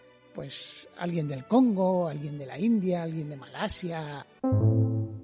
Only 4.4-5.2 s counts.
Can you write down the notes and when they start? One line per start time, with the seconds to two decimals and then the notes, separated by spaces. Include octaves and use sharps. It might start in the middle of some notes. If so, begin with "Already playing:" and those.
4.44 C4
4.52 G#2
4.60 A2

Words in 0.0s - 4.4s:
pues alguien del Congo, alguien de la India, alguien de Malasia,